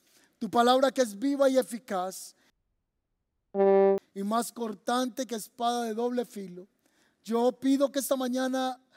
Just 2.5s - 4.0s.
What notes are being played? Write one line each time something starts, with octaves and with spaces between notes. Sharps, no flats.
G3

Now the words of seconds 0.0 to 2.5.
tu palabra que es viva y eficaz